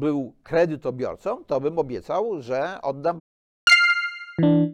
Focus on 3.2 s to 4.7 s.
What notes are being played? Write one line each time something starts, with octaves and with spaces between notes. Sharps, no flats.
F6 C7
E3 D4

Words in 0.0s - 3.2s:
był kredytobiorcą, to bym obiecał, że oddam